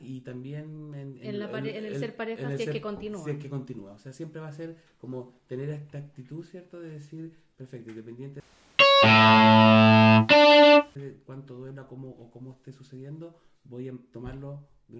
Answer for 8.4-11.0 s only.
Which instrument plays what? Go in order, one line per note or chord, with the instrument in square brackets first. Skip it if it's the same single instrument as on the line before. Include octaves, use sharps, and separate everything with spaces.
[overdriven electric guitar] C#5
A2
D4